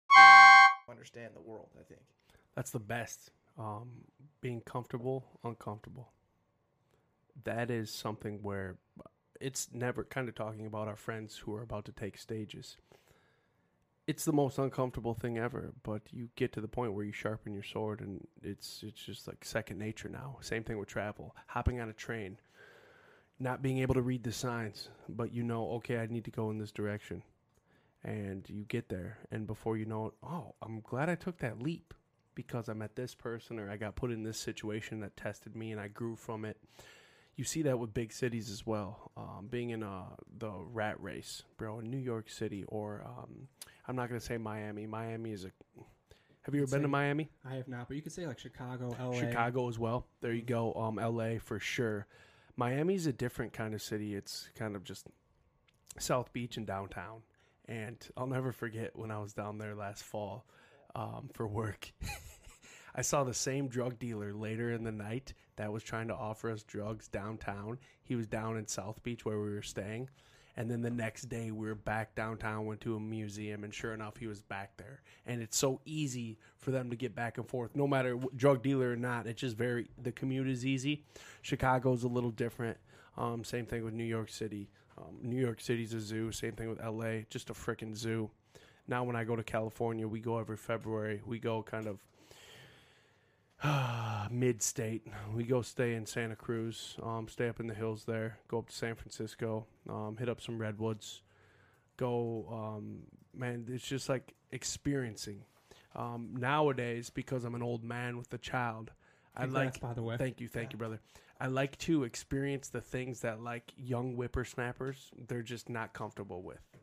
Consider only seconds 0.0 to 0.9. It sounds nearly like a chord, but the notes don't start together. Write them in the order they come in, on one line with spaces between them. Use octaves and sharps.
C#6 C6 G5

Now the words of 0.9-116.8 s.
understand the world i think That's the best. Um, being comfortable, uncomfortable. That is something where it's never kind of talking about our friends who are about to take stages. It's the most uncomfortable thing ever, but you get to the point where you sharpen your sword and it's it's just like second nature now. Same thing with travel. Hopping on a train, not being able to read the signs, but you know, okay, I need to go in this direction. And you get there and before you know it, oh, I'm glad I took that leap because I met this person or I got put in this situation that tested me and I grew from it. You see that with big cities as well. Um, being in uh, the rat race, bro, in New York City, or um, I'm not going to say Miami. Miami is a. Have you ever been to Miami? I have not, but you could say like Chicago, LA. Chicago as well. There you go. Um, LA for sure. Miami's a different kind of city. It's kind of just South Beach and downtown. And I'll never forget when I was down there last fall um, for work. I saw the same drug dealer later in the night that was trying to offer us drugs downtown. He was down in South Beach where we were staying. And then the next day we were back downtown, went to a museum, and sure enough, he was back there. And it's so easy for them to get back and forth, no matter what, drug dealer or not. It's just very the commute is easy. Chicago's a little different. Um, same thing with New York City. Um, New York City's a zoo. Same thing with LA, just a freaking zoo. Now when I go to California, we go every February. We go kind of mid state. We go stay in Santa Cruz, um, stay up in the hills there, go up to San Francisco, um, hit up some redwoods, go, um, man, it's just like experiencing. Um, nowadays, because I'm an old man with a child, I like. by the way. Thank you, thank you, brother. I like to experience the things that like young whippersnappers they're just not comfortable with.